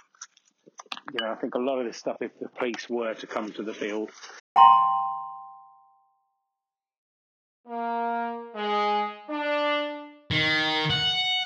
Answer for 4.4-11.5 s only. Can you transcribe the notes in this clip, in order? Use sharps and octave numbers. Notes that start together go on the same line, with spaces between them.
G5 A#5 C6
A#3
G#3
D4
D#3
F#5